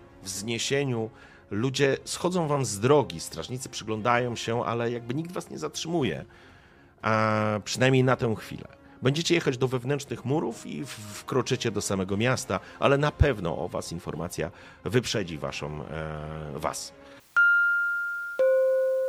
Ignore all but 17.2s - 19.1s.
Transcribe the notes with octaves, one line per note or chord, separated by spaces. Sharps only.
F6
C5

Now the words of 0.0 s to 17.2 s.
wzniesieniu. Ludzie schodzą wam z drogi, strażnicy przyglądają się, ale jakby nikt was nie zatrzymuje. A przynajmniej na tę chwilę. Będziecie jechać do wewnętrznych murów i wkroczycie do samego miasta, ale na pewno o was informacja wyprzedzi waszą, e, was.